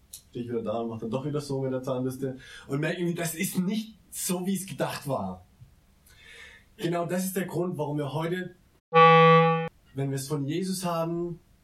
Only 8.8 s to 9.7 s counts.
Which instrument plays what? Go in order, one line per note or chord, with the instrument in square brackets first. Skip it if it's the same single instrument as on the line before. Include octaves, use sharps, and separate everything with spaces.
[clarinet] E3